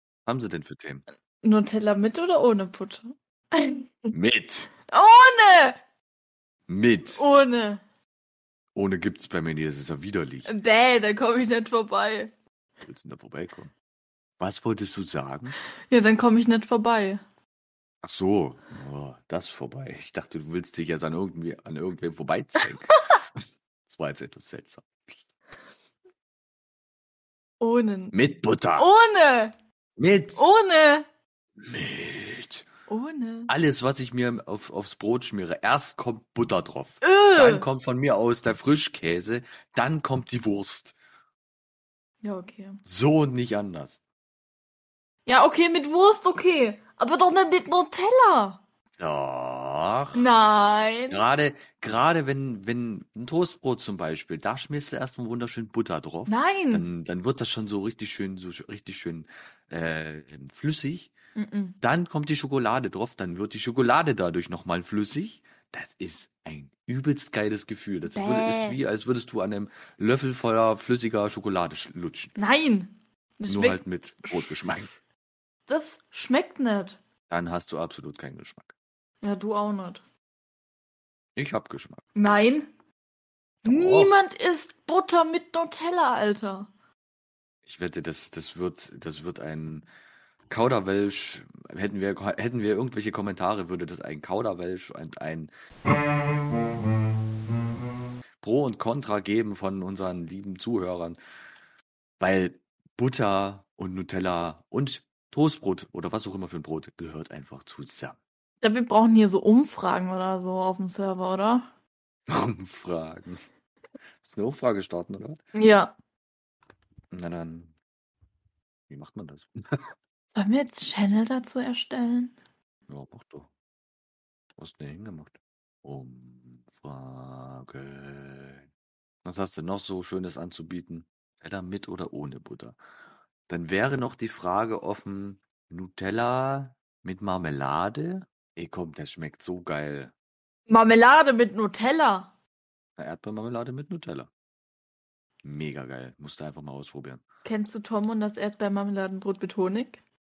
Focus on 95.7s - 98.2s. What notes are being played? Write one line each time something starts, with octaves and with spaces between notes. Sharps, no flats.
D3
A#2
A2
A#2
B2